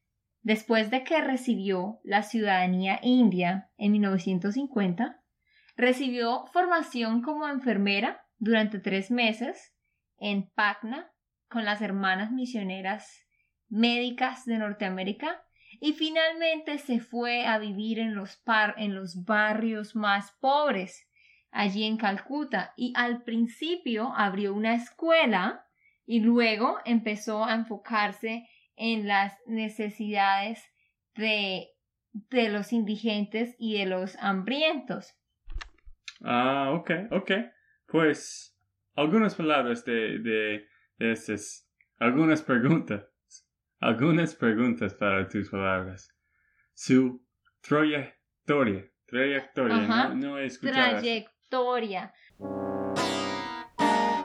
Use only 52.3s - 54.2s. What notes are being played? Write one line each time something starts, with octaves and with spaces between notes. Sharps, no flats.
G2 C3 C#4
A#3 B3 E4
F#2 G#3 A#3 D4 A#5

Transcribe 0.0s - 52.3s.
Después de que recibió la ciudadanía india en 1950, recibió formación como enfermera durante tres meses en Patna con las hermanas misioneras médicas de Norteamérica y finalmente se fue a vivir en los, par en los barrios más pobres, allí en Calcuta, y al principio abrió una escuela y luego empezó a enfocarse en las necesidades de, de los indigentes y de los hambrientos. Ah, ok, ok. Pues algunas palabras de, de, de estas, algunas preguntas, algunas preguntas para tus palabras. Su trayectoria, trayectoria, Ajá. no, no he escuchado. Trayectoria.